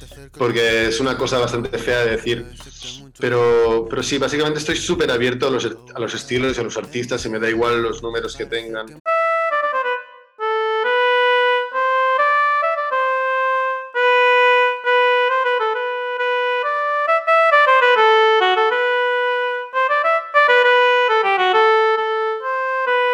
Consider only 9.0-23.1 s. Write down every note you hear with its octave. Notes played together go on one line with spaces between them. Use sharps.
E5
D5
D5
C5
B4
A4
B4
C5
D5
E5
D5
C5
B4
B4
C5
B4
A4
B4
B4
D5
E5
E5
D5
C5
B4
A4
F#4
A4
B4
C5
D5
E5
D5
B4
B4
A4
G4
F#4
A4
A4
C5
B4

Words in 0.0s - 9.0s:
porque es una cosa bastante fea de decir. Pero, pero sí, básicamente estoy súper abierto a los, a los estilos y a los artistas y me da igual los números que tengan.